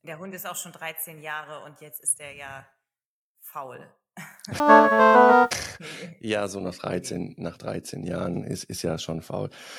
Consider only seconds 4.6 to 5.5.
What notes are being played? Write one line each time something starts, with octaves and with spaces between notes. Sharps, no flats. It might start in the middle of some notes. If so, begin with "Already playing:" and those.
Already playing: D4
A3 C#5
C#5
A3
C5
B3 B4
A#4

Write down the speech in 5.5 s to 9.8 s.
ja, so nach 13, nach 13 Jahren ist, ist ja schon faul.